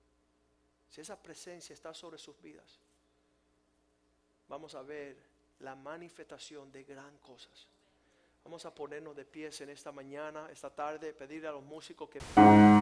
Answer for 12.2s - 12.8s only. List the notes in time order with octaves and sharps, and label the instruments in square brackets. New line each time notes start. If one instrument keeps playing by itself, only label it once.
[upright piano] G#2 F#5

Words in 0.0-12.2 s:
si esa presencia está sobre sus vidas, vamos a ver la manifestación de gran cosas. Vamos a ponernos de pies en esta mañana, esta tarde, pedirle a los músicos que